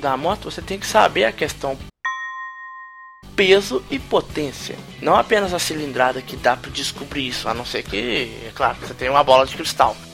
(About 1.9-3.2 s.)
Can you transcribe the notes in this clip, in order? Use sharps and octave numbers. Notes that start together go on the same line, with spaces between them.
C6 A#6